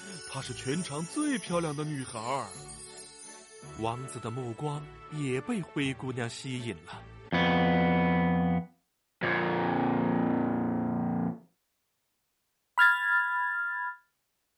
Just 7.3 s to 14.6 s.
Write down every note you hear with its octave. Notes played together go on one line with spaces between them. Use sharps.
F2 B3
F2 A#2
B5 F6 G#6 A6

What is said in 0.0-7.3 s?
她是全场最漂亮的女孩。王子的目光也被灰姑娘吸引了，